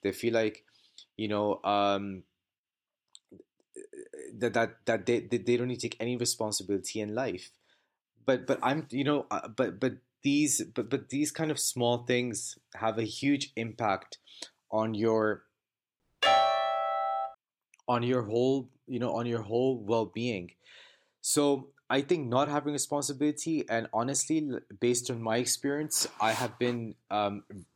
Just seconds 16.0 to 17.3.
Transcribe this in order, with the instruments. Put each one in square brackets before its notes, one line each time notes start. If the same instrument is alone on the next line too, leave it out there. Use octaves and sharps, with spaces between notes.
[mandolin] C#5 D5 E5 G5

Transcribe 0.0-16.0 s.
They feel like you know um, that that that they they don't need to take any responsibility in life. But but i'm you know uh, but but these but but these kind of small things have a huge impact on your